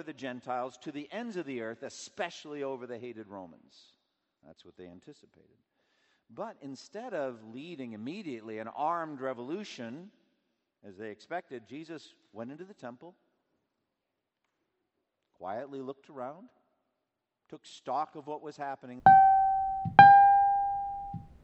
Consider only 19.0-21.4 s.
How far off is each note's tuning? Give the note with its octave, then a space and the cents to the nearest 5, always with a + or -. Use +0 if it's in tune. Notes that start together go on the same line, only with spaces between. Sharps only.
G5 -20
G5 +35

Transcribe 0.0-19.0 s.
the Gentiles to the ends of the earth, especially over the hated Romans. That's what they anticipated. But instead of leading immediately an armed revolution, as they expected, Jesus went into the temple, quietly looked around, took stock of what was happening